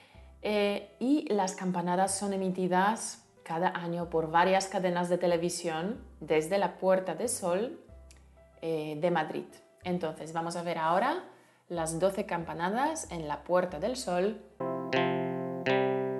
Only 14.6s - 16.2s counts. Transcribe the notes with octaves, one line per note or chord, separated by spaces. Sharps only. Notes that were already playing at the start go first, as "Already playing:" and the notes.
Already playing: C3 F3 C4 E4
C3 F3
C3 G3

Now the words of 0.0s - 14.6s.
eh, y las campanadas son emitidas cada año por varias cadenas de televisión desde la Puerta de Sol eh, de Madrid. Entonces vamos a ver ahora las 12 campanadas en la Puerta del Sol